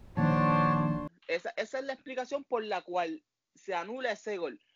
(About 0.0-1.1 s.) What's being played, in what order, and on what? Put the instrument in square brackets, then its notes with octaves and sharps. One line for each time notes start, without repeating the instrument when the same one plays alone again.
[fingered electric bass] A#1 D#3 A#3 [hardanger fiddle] D4 C5 [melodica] F#4 C#5 A5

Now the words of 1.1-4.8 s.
esa, esa es la explicación por la cual se anula ese gol.